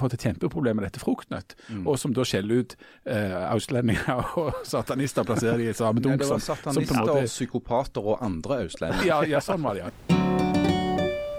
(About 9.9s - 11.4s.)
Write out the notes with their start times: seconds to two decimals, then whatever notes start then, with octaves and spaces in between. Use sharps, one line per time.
10.09 D2 D3 F#3 C4
10.39 D4
10.54 D4
10.64 G4
10.69 F#4
10.98 D5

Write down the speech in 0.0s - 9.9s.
fått et kjempeproblem med dette fruktnøtt, og som da skjeller ut eh, auslendinger og satanister, plasserer de i samme dunk. det var satanister, måte- psykopater og andre østlendinger. ja, ja, sånn var det, ja.